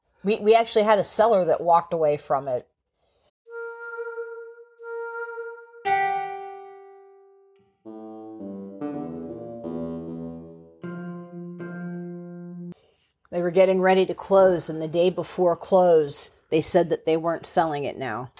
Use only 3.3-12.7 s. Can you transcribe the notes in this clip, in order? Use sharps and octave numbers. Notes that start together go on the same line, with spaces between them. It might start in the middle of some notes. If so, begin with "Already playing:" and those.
A#4
A#4
G4 F#5
A2
G2
D3
E2
A#2
E2
E2
F3
F3